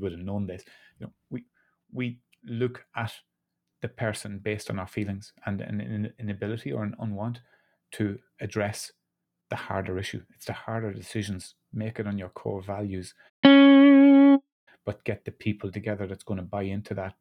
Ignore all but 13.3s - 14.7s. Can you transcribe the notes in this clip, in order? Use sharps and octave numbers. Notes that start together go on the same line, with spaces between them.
C#4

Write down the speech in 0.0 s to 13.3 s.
would have known this. You know we we look at the person based on our feelings and an inability or an unwant to address the harder issue. It's the harder decisions. Make it on your core values,